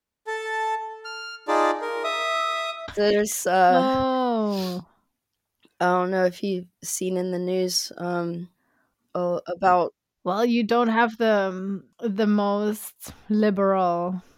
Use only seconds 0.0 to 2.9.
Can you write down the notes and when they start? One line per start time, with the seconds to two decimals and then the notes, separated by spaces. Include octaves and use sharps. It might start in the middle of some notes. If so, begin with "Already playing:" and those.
0.27 A4 A5
1.05 F6
1.48 D#4 F4 G#4 D5 A5
1.81 A#4
2.04 E5 D#6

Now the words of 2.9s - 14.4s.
there's uh oh. I don't know if you've seen in the news um about Well, you don't have the um, the most liberal